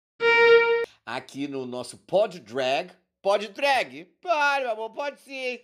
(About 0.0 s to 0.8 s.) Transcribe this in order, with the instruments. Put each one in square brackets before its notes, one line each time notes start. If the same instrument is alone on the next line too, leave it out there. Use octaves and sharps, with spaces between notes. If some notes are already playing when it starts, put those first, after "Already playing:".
[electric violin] A#4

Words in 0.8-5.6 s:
aqui no nosso Pod Drag. Pode drag? Pode, meu amor, pode sim.